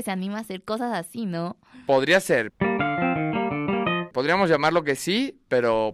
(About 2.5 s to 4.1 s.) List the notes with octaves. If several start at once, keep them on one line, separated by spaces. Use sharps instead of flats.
G3 A#3
D3 F5
F3 C4
D#3
G3 A#3
D3
G3 A#3
F3 D#5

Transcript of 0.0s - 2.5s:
se anima a hacer cosas así, ¿no? Podría ser,